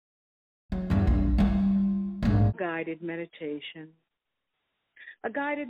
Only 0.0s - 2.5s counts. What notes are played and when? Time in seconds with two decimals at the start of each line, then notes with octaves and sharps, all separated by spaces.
0.72 F#3
0.90 E2 G2
1.07 A#1 E3
1.38 G3 F4
2.23 A#1 G#2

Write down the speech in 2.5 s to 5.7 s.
guided meditation. A guided